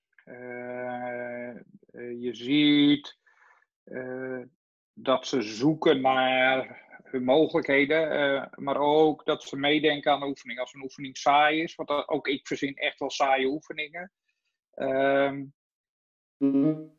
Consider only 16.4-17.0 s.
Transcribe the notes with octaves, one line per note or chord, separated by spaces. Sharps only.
C#3
C#3
D#3